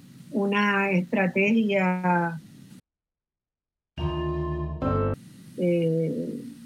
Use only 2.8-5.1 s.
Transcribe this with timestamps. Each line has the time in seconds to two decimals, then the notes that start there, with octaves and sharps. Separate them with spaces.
3.98 D2 D#3 F4 F7
4.82 G1 C4 A4 E6